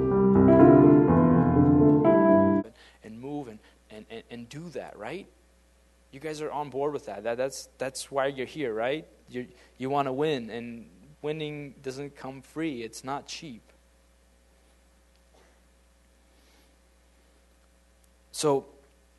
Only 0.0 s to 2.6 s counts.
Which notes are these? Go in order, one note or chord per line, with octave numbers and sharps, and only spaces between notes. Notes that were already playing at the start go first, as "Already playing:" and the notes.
Already playing: C2 G4
G3
C2
E4
D3 F4
A3
E2
F1
D3
A3
G3 E4
G2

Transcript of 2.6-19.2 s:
and, and move and, and, and, and do that, right? You guys are on board with that. that that's, that's why you're here, right? You, you want to win, and winning doesn't come free, it's not cheap. So,